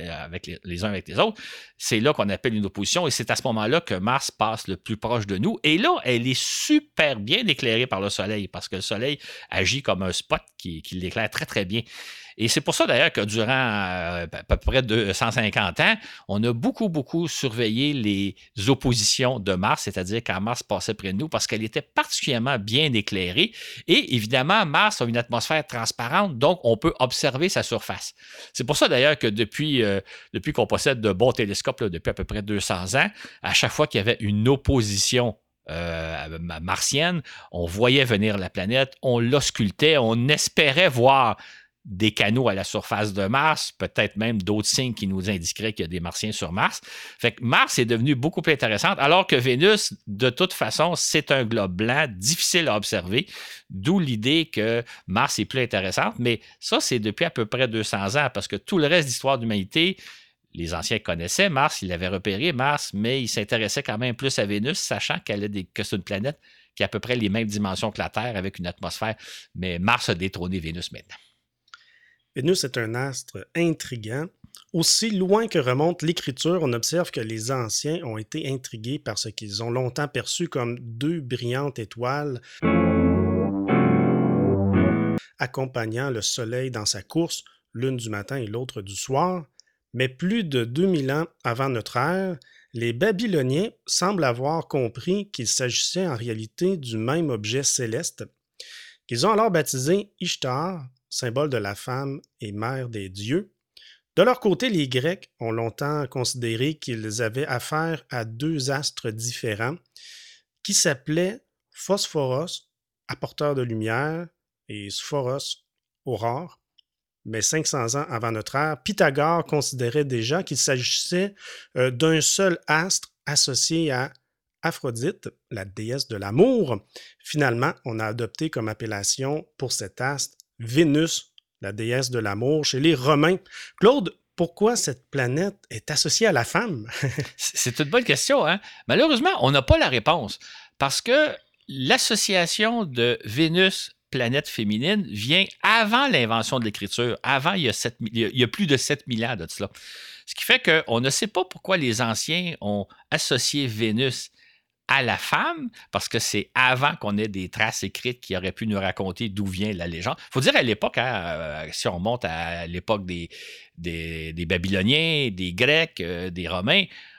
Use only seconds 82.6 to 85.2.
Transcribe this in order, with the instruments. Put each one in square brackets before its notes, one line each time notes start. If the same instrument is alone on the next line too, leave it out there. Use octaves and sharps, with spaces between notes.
[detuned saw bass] F2 [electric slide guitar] E3 A3 C#4
[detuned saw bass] F#2
G2
[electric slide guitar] C3 F3 A3 C#4 F#4
[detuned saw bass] F#2 [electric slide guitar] A2 E3 G#3 B3